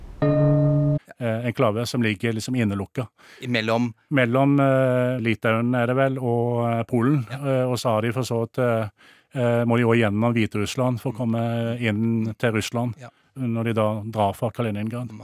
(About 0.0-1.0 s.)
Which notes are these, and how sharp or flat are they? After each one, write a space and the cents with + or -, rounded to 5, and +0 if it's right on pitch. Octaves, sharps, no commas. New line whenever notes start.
D3 -35 D#5 -25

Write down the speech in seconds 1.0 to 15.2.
eh, enklave som ligger liksom innelukka. Mellom Mellom eh, Litauen, er det vel, og eh, Polen. Eh, og så har de for så vidt eh, eh, må de òg gjennom Hviterussland for å komme inn til Russland. Ja. Når de da drar fra Kaliningrad.